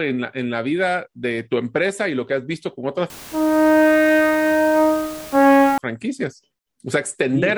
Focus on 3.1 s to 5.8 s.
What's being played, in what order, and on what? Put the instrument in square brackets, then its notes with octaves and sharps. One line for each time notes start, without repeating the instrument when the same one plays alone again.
[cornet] D#4
C#4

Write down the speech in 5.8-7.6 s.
franquicias? O sea, extender